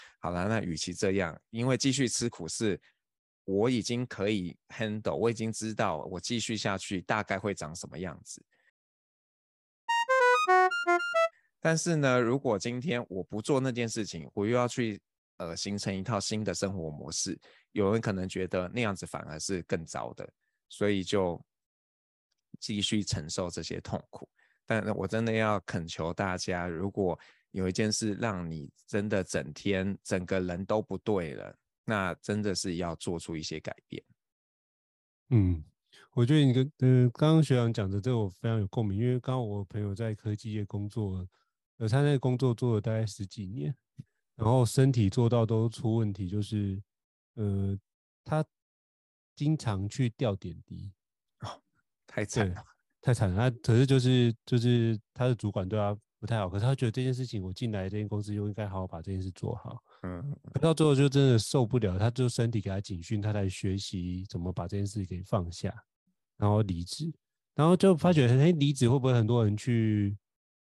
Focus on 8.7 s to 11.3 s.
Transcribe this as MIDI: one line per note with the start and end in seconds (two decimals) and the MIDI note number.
9.89 10.02 82
10.09 10.19 72
10.20 10.34 71
10.34 10.44 87
10.48 10.66 66
10.71 10.83 89
10.87 10.96 65
10.99 11.12 89
11.15 11.25 76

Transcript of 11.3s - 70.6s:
但是呢，如果今天我不做那件事情，我又要去呃形成一套新的生活模式，有人可能觉得那样子反而是更糟的，所以就继续承受这些痛苦。但我真的要恳求大家，如果有一件事让你真的整天整个人都不对了，那真的是要做出一些改变。嗯。我觉得你跟嗯，刚刚学长讲的这个我非常有共鸣，因为刚刚我朋友在科技业工作，呃，他那个工作做了大概十几年，然后身体做到都出问题，就是呃，他经常去吊点滴，哦，太惨了，太惨了。他可是就是就是他的主管对他不太好，可是他觉得这件事情我进来这间公司就应该好好把这件事做好。嗯，到最后就真的受不了，他就身体给他警讯，他才学习怎么把这件事给放下。然后离职，然后就发觉，哎，离职会不会很多人去